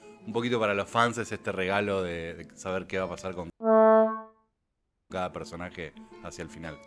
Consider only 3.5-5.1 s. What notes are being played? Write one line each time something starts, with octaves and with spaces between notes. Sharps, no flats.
A3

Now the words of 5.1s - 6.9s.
cada personaje hacia el final.